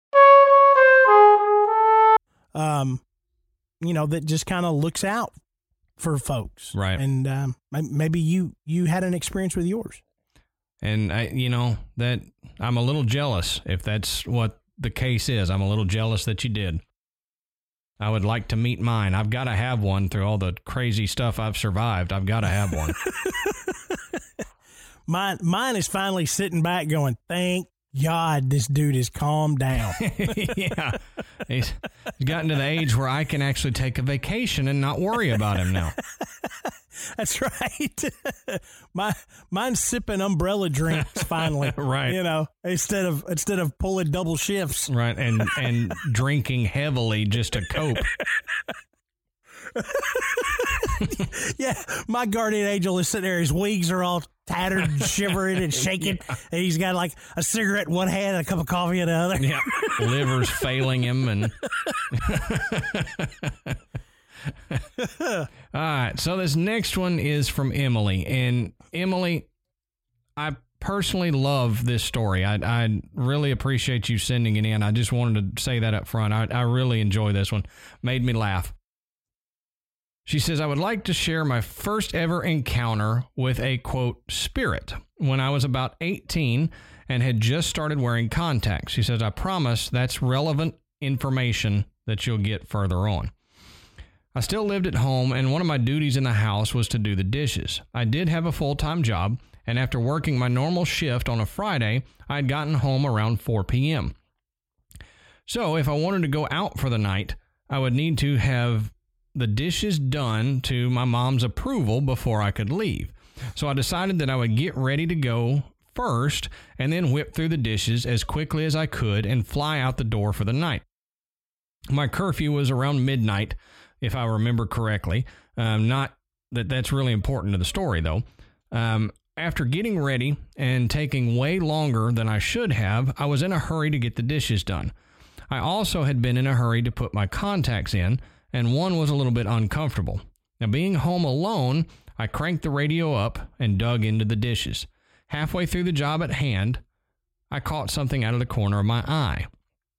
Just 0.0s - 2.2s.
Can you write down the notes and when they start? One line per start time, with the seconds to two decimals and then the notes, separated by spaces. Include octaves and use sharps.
0.15 C#5
0.46 C#5
0.76 C5
1.07 G#4
1.37 G#4
1.67 A4